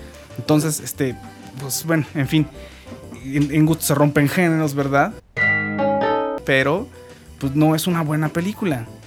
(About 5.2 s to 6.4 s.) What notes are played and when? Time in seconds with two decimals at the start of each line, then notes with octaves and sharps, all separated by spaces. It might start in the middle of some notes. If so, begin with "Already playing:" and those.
5.37 G#2 D#3 F6 B6 C7
5.78 C#4
6.01 D#4 A4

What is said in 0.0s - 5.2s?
Entonces, este, pues bueno, en fin. En, gusto se rompen géneros, ¿verdad?